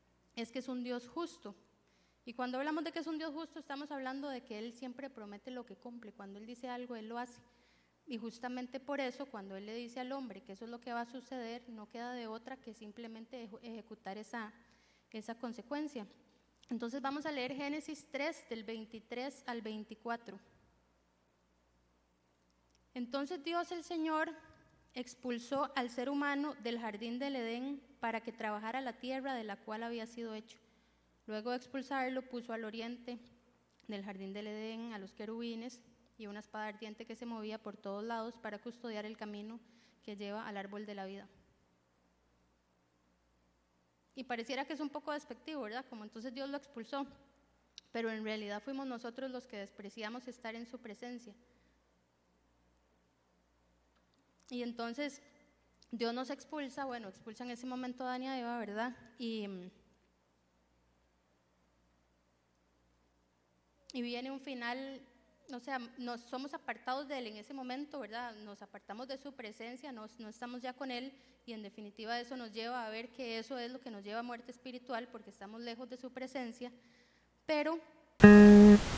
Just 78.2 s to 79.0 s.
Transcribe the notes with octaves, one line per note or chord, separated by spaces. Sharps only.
G#3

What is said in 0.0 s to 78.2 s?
es que es un Dios justo. Y cuando hablamos de que es un Dios justo, estamos hablando de que Él siempre promete lo que cumple. Cuando Él dice algo, Él lo hace. Y justamente por eso, cuando Él le dice al hombre que eso es lo que va a suceder, no queda de otra que simplemente ejecutar esa, esa consecuencia. Entonces vamos a leer Génesis 3 del 23 al 24. Entonces Dios el Señor expulsó al ser humano del jardín del Edén para que trabajara la tierra de la cual había sido hecho. Luego de expulsarlo, puso al oriente del jardín del Edén a los querubines y una espada ardiente que se movía por todos lados para custodiar el camino que lleva al árbol de la vida. Y pareciera que es un poco despectivo, ¿verdad? Como entonces Dios lo expulsó, pero en realidad fuimos nosotros los que despreciamos estar en su presencia. Y entonces Dios nos expulsa, bueno, expulsa en ese momento a Dani y Eva, ¿verdad? Y, y viene un final o sea, nos somos apartados de Él en ese momento, ¿verdad? Nos apartamos de su presencia, no estamos ya con Él y en definitiva eso nos lleva a ver que eso es lo que nos lleva a muerte espiritual porque estamos lejos de su presencia, pero